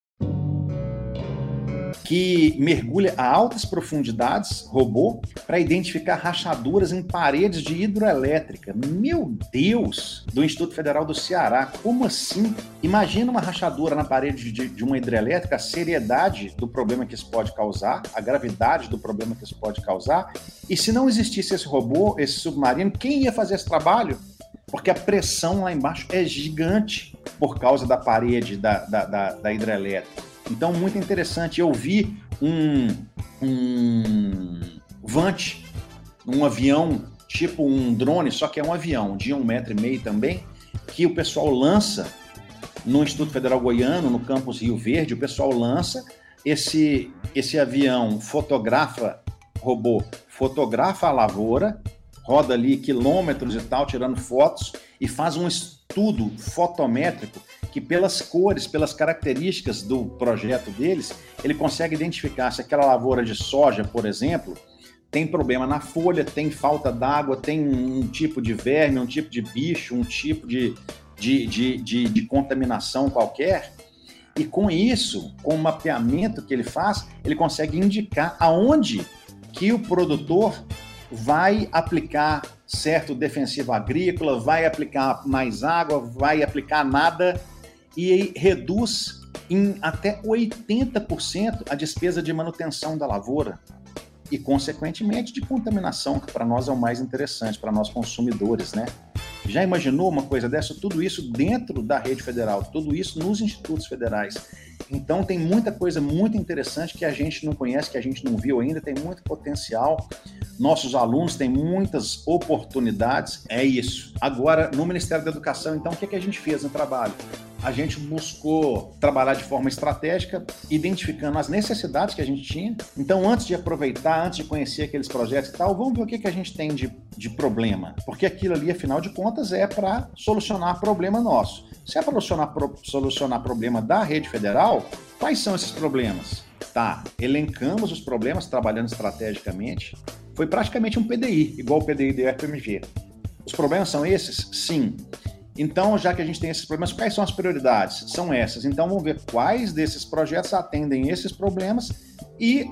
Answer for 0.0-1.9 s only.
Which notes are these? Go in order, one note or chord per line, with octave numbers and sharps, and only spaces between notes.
G2 D3 F#3 B3
B1 A2 F#3
C#2 C3 D#3
D3 F#3